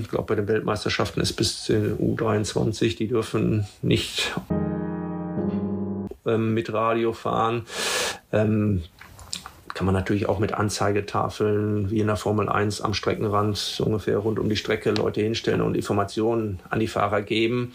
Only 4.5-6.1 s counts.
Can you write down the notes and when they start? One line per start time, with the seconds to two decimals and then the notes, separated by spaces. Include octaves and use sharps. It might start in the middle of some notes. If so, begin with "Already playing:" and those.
Already playing: F2 D#3 G#3 D#4 D#5
5.37 G2 F3 G#3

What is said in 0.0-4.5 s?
Ich glaube, bei den Weltmeisterschaften ist bis zu U23, die dürfen nicht